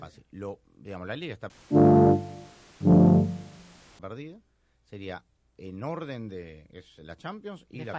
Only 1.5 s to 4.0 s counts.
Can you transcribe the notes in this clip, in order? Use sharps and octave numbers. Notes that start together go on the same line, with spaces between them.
G2 D3 A3 D4 F4
G2 D3 F3 A3